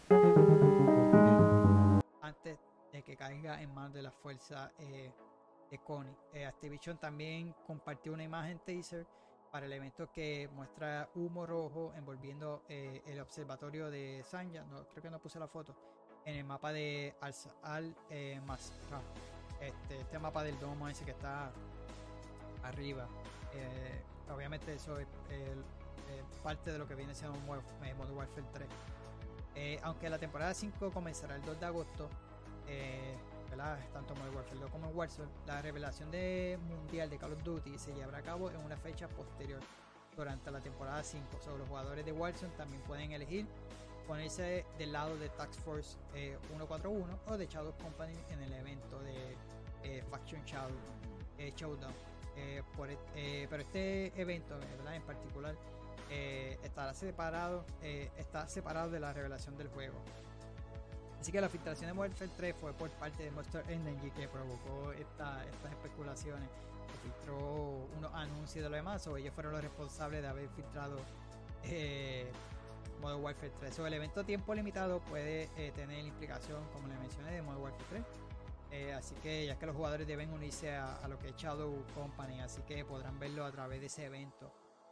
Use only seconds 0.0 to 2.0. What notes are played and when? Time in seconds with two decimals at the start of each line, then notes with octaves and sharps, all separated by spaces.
0.11 F#3 G#4
0.23 F3
0.36 D#3 G3
0.48 D#3
0.61 D3 G3
0.79 C#3
0.87 D#4
0.96 B2
1.13 A#2 G#3
1.26 A2
1.39 G#2 G#3
1.52 G#2
1.64 G2 G#3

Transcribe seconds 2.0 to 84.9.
antes de que caiga en manos de la fuerza eh, de Connie. Eh, Activision también compartió una imagen teaser para el evento que muestra humo rojo envolviendo eh, el observatorio de Sanya, no, creo que no puse la foto, en el mapa de Al, Al este, este mapa del domo ese que está arriba. Eh, obviamente eso es eh, parte de lo que viene siendo Modern eh, Modern Warfare 3. Eh, aunque la temporada 5 comenzará el 2 de agosto, eh, ¿verdad? tanto Modern Warfare 2 como Warzone, la revelación de mundial de Call of Duty se llevará a cabo en una fecha posterior durante la temporada 5. So, los jugadores de Warzone también pueden elegir ponerse del lado de Task Force eh, 141 o de Shadow Company en el evento de eh, Faction Shadow, eh, Showdown. Eh, por et- eh, pero este evento ¿verdad? en particular eh, estará separado está separado de la revelación del juego. Así que la filtración de Warfare 3 fue por parte de Monster Energy que provocó esta- estas especulaciones. Que filtró unos anuncios de lo demás, o ellos fueron los responsables de haber filtrado eh, Modern Warfare 3. So, el evento tiempo limitado puede eh, tener implicación, como le mencioné, de Modern Warfare 3. Eh, así que ya que los jugadores deben unirse a, lo que es Shadow Company, así que podrán verlo a través de ese evento